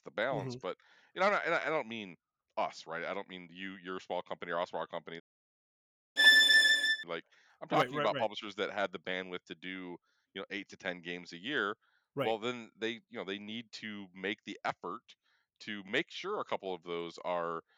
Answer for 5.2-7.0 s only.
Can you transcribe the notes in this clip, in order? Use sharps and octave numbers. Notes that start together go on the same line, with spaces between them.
A6